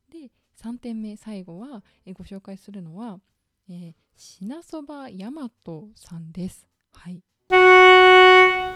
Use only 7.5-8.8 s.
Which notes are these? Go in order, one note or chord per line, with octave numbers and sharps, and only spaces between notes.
F#4